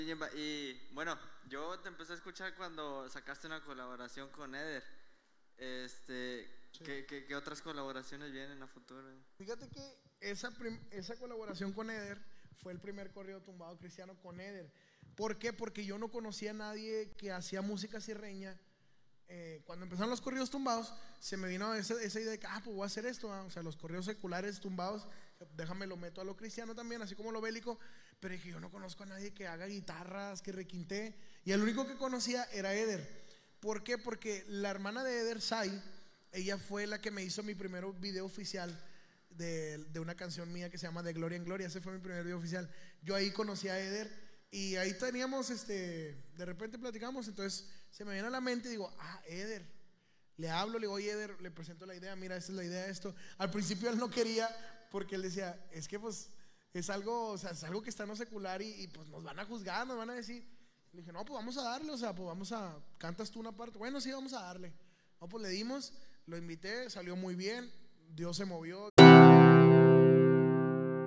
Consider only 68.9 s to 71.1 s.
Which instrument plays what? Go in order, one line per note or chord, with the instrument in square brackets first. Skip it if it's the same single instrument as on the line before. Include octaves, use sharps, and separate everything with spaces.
[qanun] C3 E3 F#5 B5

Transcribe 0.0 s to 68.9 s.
Jimba, y bueno, yo te empecé a escuchar cuando sacaste una colaboración con Eder. Este, ¿qué, qué, qué otras colaboraciones vienen a futuro? Fíjate que esa, esa colaboración con Eder fue el primer corrido tumbado cristiano con Eder. ¿Por qué? Porque yo no conocía a nadie que hacía música sierreña. Eh, cuando empezaron los corridos tumbados, se me vino esa, esa idea de que, ah, pues voy a hacer esto. ah, O sea, los corridos seculares tumbados, déjame lo meto a lo cristiano también, así como lo bélico. Pero dije, yo no conozco a nadie que haga guitarras, que requinte. Y el único que conocía era Eder. ¿Por qué? Porque la hermana de Eder, Sai, ella fue la que me hizo mi primer video oficial de, de una canción mía que se llama De Gloria en Gloria. Ese fue mi primer video oficial. Yo ahí conocí a Eder y ahí teníamos, este, de repente platicamos, entonces se me viene a la mente y digo, ah, Eder. Le hablo, le digo, oye, Eder, le presento la idea, mira, esta es la idea de esto. Al principio él no quería porque él decía, es que pues es algo, o sea, es algo que está en lo secular y, y, pues nos van a juzgar, nos van a decir. Le dije, no, pues vamos a darle, o sea, pues vamos a, cantas tú una parte. Bueno, sí, vamos a darle. No, pues le dimos, lo invité, salió muy bien, Dios se movió,